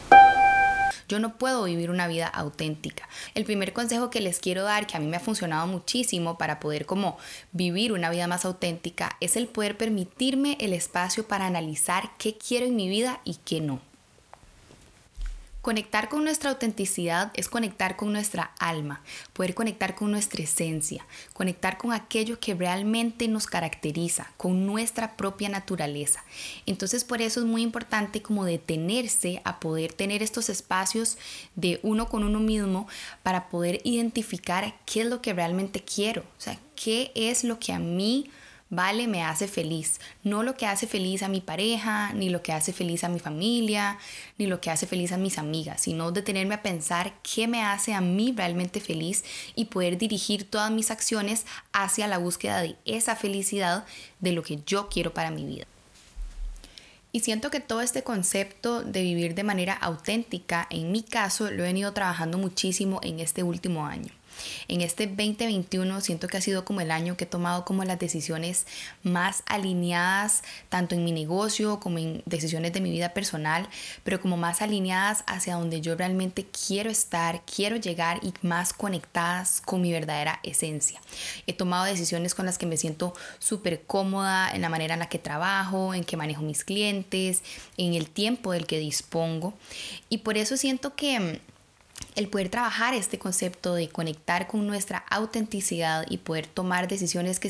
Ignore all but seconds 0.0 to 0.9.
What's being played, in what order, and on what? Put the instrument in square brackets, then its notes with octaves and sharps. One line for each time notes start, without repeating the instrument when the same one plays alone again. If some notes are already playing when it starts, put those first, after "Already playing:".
[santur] G5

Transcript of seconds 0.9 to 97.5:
yo no puedo vivir una vida auténtica. El primer consejo que les quiero dar, que a mí me ha funcionado muchísimo para poder como vivir una vida más auténtica, es el poder permitirme el espacio para analizar qué quiero en mi vida y qué no. Conectar con nuestra autenticidad es conectar con nuestra alma, poder conectar con nuestra esencia, conectar con aquello que realmente nos caracteriza, con nuestra propia naturaleza. Entonces por eso es muy importante como detenerse a poder tener estos espacios de uno con uno mismo para poder identificar qué es lo que realmente quiero, o sea, qué es lo que a mí vale, me hace feliz. No lo que hace feliz a mi pareja, ni lo que hace feliz a mi familia, ni lo que hace feliz a mis amigas, sino detenerme a pensar qué me hace a mí realmente feliz y poder dirigir todas mis acciones hacia la búsqueda de esa felicidad de lo que yo quiero para mi vida. Y siento que todo este concepto de vivir de manera auténtica, en mi caso, lo he venido trabajando muchísimo en este último año. En este 2021 siento que ha sido como el año que he tomado como las decisiones más alineadas, tanto en mi negocio como en decisiones de mi vida personal, pero como más alineadas hacia donde yo realmente quiero estar, quiero llegar y más conectadas con mi verdadera esencia. He tomado decisiones con las que me siento súper cómoda en la manera en la que trabajo, en que manejo mis clientes, en el tiempo del que dispongo. Y por eso siento que el poder trabajar este concepto de conectar con nuestra autenticidad y poder tomar decisiones que